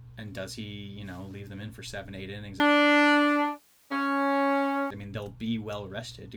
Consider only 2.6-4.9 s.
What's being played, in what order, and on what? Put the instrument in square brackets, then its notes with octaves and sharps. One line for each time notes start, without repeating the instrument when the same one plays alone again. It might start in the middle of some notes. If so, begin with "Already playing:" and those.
Already playing: [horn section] D4
C#4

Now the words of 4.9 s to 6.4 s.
I mean, they'll be well rested.